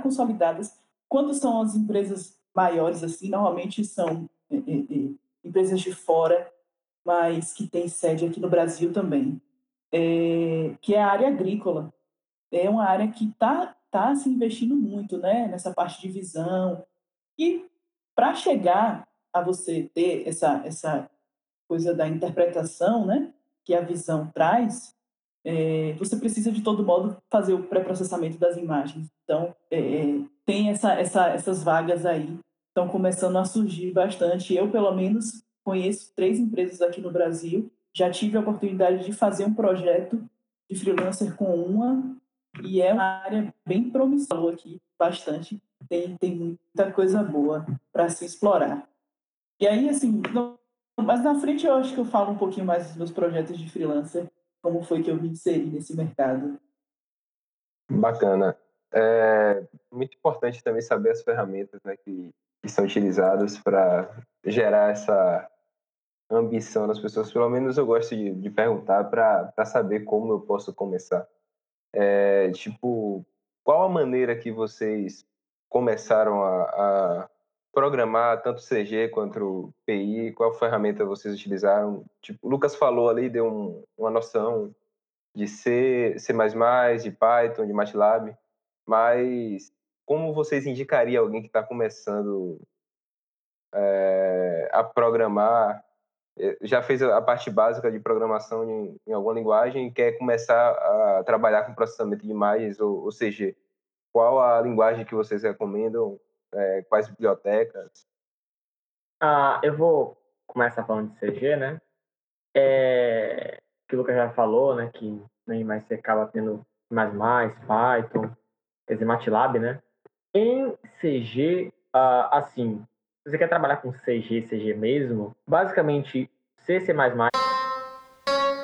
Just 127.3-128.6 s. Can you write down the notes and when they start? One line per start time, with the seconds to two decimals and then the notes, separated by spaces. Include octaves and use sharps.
127.34 C4
128.27 C#4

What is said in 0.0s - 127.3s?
consolidadas, quando são as empresas maiores, assim, normalmente são é, é, é, empresas de fora, mas que tem sede aqui no Brasil também, é, que é a área agrícola. É uma área que está tá se investindo muito né, nessa parte de visão. E para chegar a você ter essa, essa coisa da interpretação né, que a visão traz, é, você precisa, de todo modo, fazer o pré-processamento das imagens. Então, é, tem essa, essa, essas vagas aí estão começando a surgir bastante. Eu, pelo menos, conheço três empresas aqui no Brasil. Já tive a oportunidade de fazer um projeto de freelancer com uma e é uma área bem promissora aqui, bastante. Tem, tem muita coisa boa para se explorar. E aí, assim, não, mas na frente eu acho que eu falo um pouquinho mais dos meus projetos de freelancer, como foi que eu me inseri nesse mercado. Bacana. É muito importante também saber as ferramentas né, que que são utilizados para gerar essa ambição nas pessoas. Pelo menos eu gosto de, de perguntar para saber como eu posso começar. É, tipo, qual a maneira que vocês começaram a, a programar tanto CG quanto PI? Qual ferramenta vocês utilizaram? Tipo, o Lucas falou ali, deu um, uma noção de C, C++, de Python, de MATLAB, mas como vocês indicariam alguém que está começando é, a programar, é, já fez a parte básica de programação em, em, alguma linguagem e quer começar a trabalhar com processamento de imagens, ou, ou seja, qual a linguagem que vocês recomendam, é, quais bibliotecas? Ah, eu vou começar falando de CG, né? É, que o já falou, né? Que nem mais você acaba tendo mais mais, Python, quer dizer, MATLAB, né? Em CG, ah, assim, se você quer trabalhar com CG, CG mesmo, basicamente C, C++